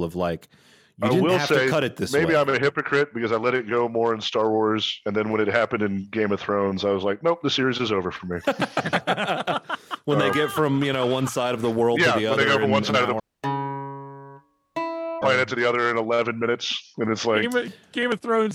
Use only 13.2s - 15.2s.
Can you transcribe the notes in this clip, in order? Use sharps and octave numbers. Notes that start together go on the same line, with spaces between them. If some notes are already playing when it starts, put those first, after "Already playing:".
C#3
E4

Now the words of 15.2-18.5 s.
planet to the other in 11 minutes, and it's like Game of, Game of Thrones